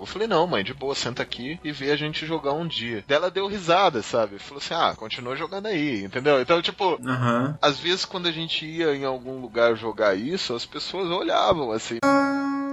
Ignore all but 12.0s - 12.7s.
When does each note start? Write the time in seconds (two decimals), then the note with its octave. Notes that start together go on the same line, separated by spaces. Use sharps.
12.03 C#4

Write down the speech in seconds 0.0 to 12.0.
Eu falei: Não, mãe, de boa, senta aqui e vê a gente jogar um dia. Daí ela deu risada, sabe? Falou assim: Ah, continua jogando aí, entendeu? Então, tipo. Aham. Às vezes, quando a gente ia em algum lugar jogar isso, as pessoas olhavam assim,